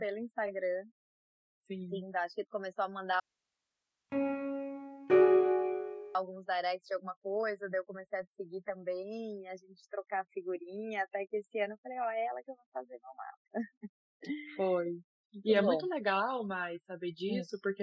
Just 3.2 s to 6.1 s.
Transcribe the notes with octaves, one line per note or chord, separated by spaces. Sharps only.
C#4
F#4 G#4 D5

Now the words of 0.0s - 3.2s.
pelo Instagram. Sim. Sim, acho que ele começou a mandar